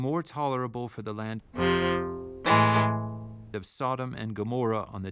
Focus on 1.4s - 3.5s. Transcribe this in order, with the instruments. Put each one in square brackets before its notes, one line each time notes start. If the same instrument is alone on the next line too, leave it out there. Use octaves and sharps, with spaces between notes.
[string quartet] F2 C3 F3
A2 E3 G#3